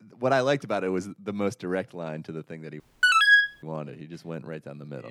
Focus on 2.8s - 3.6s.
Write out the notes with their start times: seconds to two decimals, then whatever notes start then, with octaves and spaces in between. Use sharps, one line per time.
3.03 F#6
3.12 E6
3.21 G#6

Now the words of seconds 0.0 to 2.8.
what I liked about it was the most direct line to the thing that he